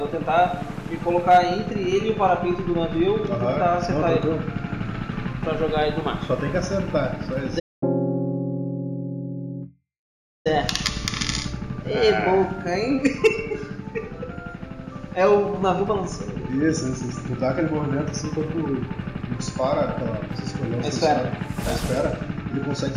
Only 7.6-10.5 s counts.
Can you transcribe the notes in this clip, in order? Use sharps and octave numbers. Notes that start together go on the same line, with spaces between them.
C3 F3 C#4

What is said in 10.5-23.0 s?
É. Ei, boca, hein? É o navio balançando. Isso, isso, isso. Tu dá aquele movimento assim quando tu dispara aquela. Você escolheu A esfera. A esfera, ele consegue